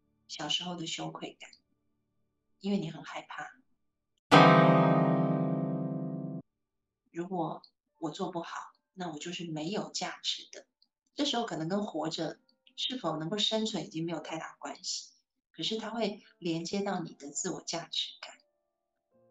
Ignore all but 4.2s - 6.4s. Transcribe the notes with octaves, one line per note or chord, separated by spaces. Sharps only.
D3 E3 F3 G3 C4 D#4